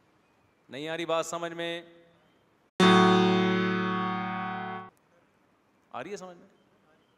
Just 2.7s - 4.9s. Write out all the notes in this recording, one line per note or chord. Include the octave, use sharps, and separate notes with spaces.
A2 F#3